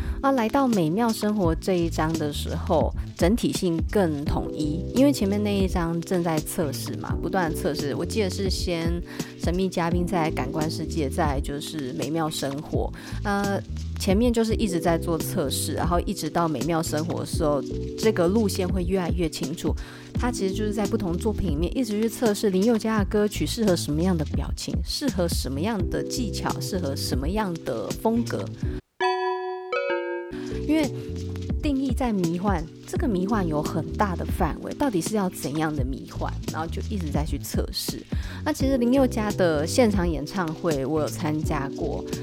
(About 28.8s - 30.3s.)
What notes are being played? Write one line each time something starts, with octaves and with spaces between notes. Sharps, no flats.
F#4 F#5 B5
B4 C#5
F4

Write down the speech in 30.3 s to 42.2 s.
因为定义在迷幻，这个迷幻有很大的范围，到底是要怎样的迷幻？然后就一直在去测试。那其实林宥嘉的现场演唱会我有参加过，